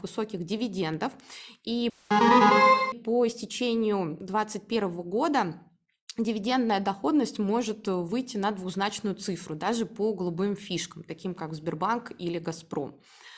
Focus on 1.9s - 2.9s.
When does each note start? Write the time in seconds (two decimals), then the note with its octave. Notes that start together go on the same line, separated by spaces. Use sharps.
2.11 G#3
2.21 A#3
2.31 B3
2.41 G#3
2.51 C5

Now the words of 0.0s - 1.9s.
высоких дивидендов, и